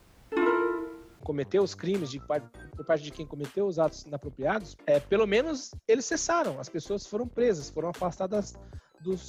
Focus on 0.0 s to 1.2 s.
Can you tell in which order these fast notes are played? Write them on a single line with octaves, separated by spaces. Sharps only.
A4 F4 E4 A#4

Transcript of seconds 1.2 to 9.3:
cometeu os crimes, de, por parte de quem cometeu os atos inapropriados, é, pelo menos eles cessaram, as pessoas foram presas, foram afastadas dos